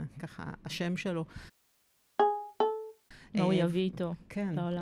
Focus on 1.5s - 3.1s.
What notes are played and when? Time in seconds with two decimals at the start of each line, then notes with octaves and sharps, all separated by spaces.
2.19 G#4
2.60 A4